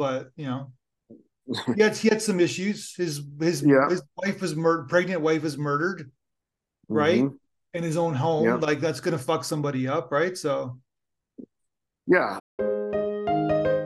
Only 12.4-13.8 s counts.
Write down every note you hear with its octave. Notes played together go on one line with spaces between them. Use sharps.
G#3 C5
G#3 D#5
D#3 F5
D#5
C5